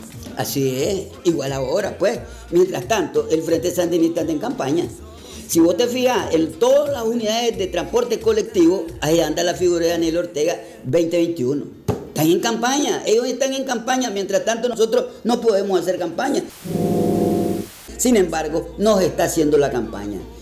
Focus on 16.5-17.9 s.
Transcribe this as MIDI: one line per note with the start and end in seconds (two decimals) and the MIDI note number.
16.65 17.61 33
16.65 17.61 43
16.65 17.61 52
16.65 17.61 54
16.65 17.61 56
16.65 17.61 65